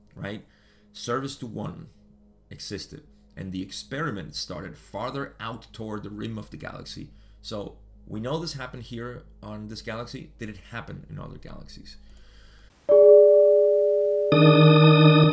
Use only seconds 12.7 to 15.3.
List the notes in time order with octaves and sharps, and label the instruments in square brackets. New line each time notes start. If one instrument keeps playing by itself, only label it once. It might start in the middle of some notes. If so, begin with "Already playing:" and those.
[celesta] G#4 D5
[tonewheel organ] D#3 D4 D#6